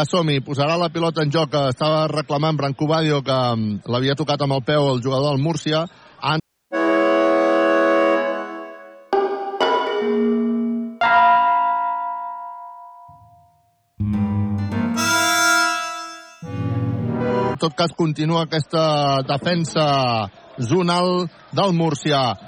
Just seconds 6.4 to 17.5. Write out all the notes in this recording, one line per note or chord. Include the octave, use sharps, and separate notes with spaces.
G#3 B3 E4 C#5 F#5
G4
A#4 F#5 B5
G#4
A#3
F5 A#5 B5
G#2
G2
D4
F3 A3 A#3
E4 F5
G2 A#2 E3 C#4
B2 D#3 G3 A#3
F2 B4 C6 F6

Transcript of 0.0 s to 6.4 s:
som-hi. Posarà la pilota en joc. Estava reclamant Branco Badio que l'havia tocat amb el peu el jugador del Múrcia. En